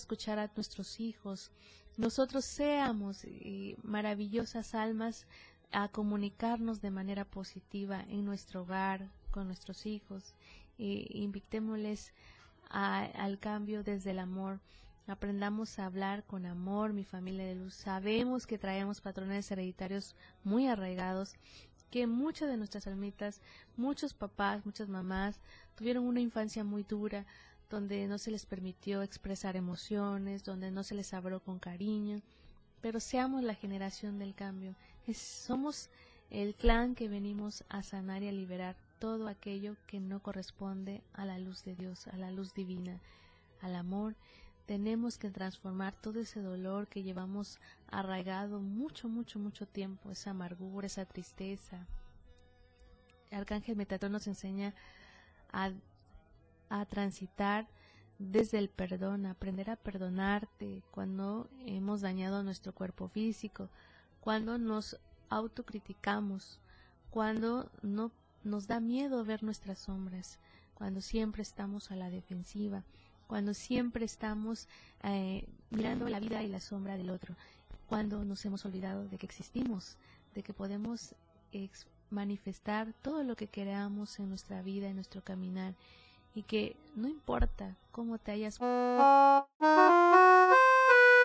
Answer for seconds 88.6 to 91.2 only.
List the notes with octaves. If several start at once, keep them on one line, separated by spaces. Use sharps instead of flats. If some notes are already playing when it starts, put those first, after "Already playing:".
B3
C#4
D#4
F#4
F4
F#4
C5
B4